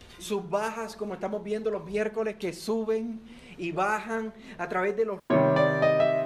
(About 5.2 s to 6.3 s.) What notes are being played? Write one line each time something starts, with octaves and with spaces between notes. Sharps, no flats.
C3 D#3 G3 C#5
D5
D#5
E5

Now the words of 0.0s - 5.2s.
sus bajas, como estamos viendo los miércoles que suben y bajan a través de los